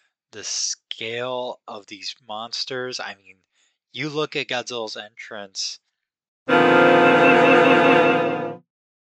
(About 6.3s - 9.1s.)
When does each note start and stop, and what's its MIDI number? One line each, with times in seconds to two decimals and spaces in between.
6.50 8.50 46
6.50 8.50 50
6.50 8.50 51
6.50 8.50 53
6.50 8.50 59
6.50 8.50 60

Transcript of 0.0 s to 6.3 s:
the scale of these monsters. I mean, you look at Godzilla's entrance